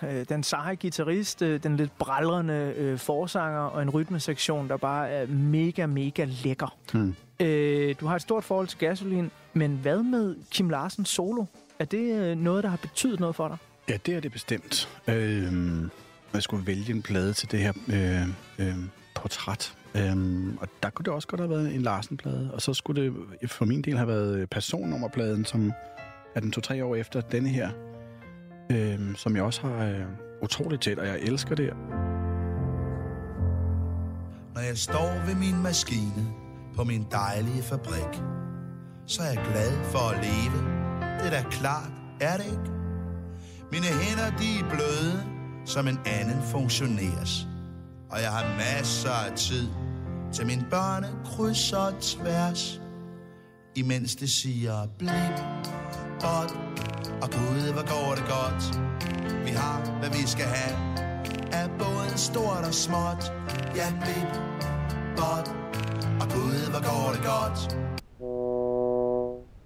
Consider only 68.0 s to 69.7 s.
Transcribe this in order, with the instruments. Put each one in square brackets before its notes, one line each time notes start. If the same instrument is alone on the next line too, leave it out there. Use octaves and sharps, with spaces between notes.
[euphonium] B2